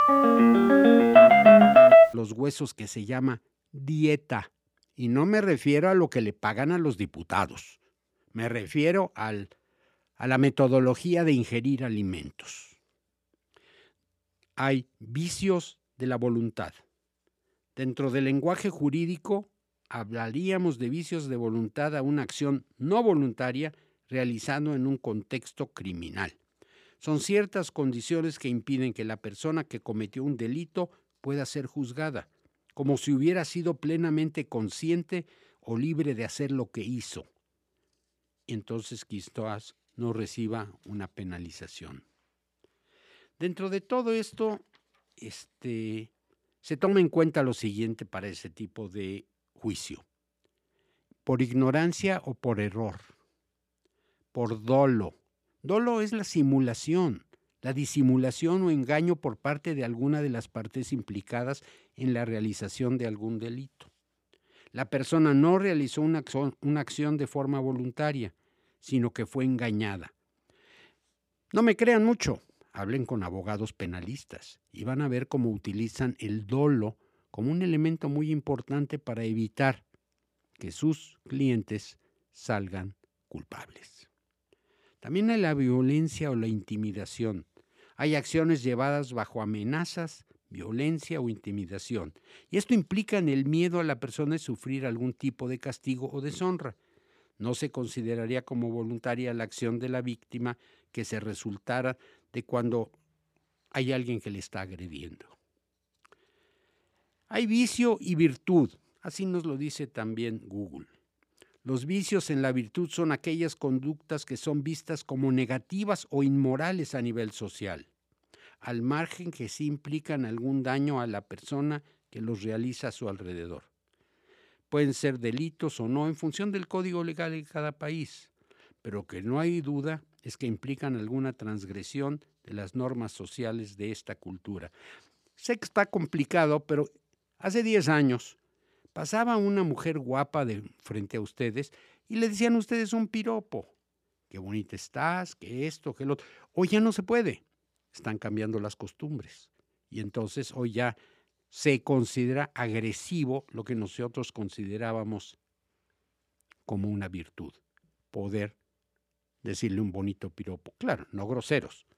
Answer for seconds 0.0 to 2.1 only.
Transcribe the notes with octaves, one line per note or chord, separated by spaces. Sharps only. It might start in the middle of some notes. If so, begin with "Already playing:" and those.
Already playing: D5
C#4
A#3
A#2
G3
C#4
A#3
A#2
B2 E5
C#2 F5
G#3 E5
C#2 F5
B2 E5
E5